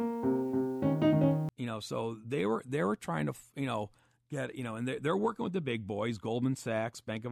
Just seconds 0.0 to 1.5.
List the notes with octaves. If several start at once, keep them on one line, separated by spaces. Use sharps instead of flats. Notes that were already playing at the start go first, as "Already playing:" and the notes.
Already playing: A#3
C3
C3
D#3 C#4
D#4
D#3
C#4